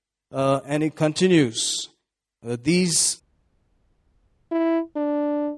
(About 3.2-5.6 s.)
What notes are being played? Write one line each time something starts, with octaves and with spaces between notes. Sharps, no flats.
E4
D4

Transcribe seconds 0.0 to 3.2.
uh, and it continues. Uh, these,